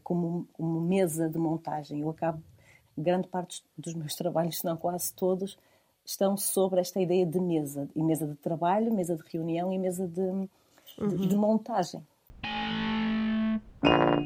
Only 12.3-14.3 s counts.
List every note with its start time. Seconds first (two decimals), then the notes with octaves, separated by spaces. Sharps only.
12.44 A3 G#5
13.83 A#1 D3 D#7 F7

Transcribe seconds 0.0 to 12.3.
como uma mesa de montagem. Eu acabo, grande parte dos meus trabalhos, se não quase todos, estão sobre esta ideia de mesa, e mesa de trabalho, mesa de reunião e mesa de, uhum. de, de, montagem.